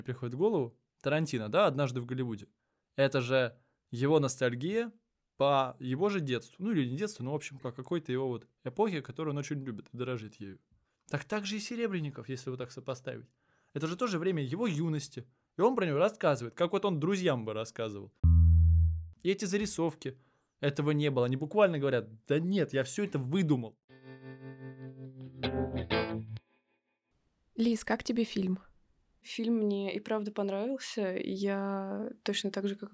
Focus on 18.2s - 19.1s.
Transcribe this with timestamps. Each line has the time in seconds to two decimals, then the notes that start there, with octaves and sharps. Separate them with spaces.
18.24 E2